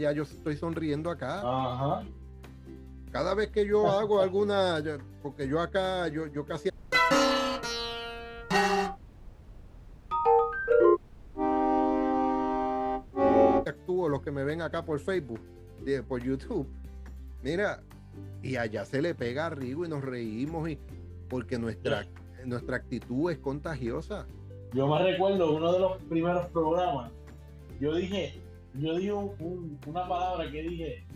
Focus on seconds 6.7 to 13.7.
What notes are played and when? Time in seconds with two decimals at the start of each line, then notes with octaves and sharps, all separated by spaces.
6.92 B4 E5
7.11 A#3 B3
7.63 A#3
8.50 F#3 F#4 G4
10.11 A#5 D#6
10.25 A#4 G5 A5
10.39 D#6
10.53 G6
10.68 A#4 B4 D5 F6
10.80 F4 G#4 A4 C6
11.37 C4 D#4 G4
13.16 F2 A2 C#4 F#4 G4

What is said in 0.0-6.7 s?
ya yo estoy sonriendo acá. Cada vez que yo hago alguna, porque yo acá, yo, yo casi